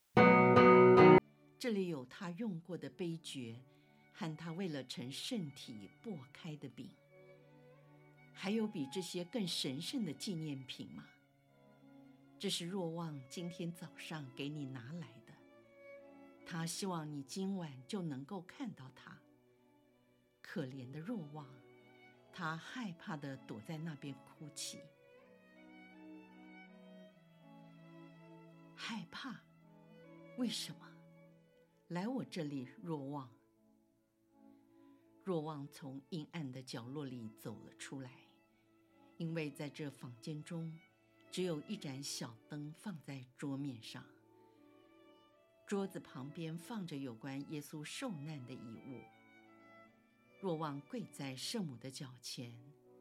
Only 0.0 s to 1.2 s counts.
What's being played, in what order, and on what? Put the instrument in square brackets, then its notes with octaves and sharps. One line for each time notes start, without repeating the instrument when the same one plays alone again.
[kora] B2 F#3 B3
B2 F#3 B3
D#3 F#3 B3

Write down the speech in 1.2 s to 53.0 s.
这里有他用过的杯爵，和他为了盛圣体擘开的饼。还有比这些更神圣的纪念品吗？这是若望今天早上给你拿来的。他希望你今晚就能够看到他。可怜的若望，他害怕地躲在那边哭泣。”害怕？为什么？来我这里，若望。若望从阴暗的角落里走了出来，因为在这房间中，只有一盏小灯放在桌面上。桌子旁边放着有关耶稣受难的遗物。若望跪在圣母的脚前，